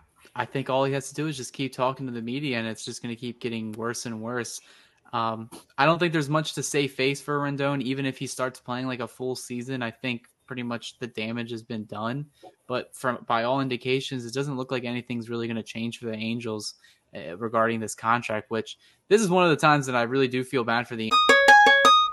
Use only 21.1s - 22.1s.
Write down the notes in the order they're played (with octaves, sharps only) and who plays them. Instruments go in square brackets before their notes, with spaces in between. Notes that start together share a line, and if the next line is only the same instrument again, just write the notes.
[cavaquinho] D#6
C#5
G#5
C#5
D#6